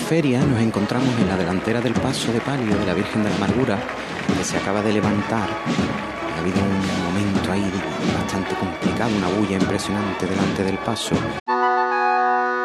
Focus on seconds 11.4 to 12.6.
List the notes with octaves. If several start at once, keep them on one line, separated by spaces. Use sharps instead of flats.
B3 F#4 A5
B5
A5
G#5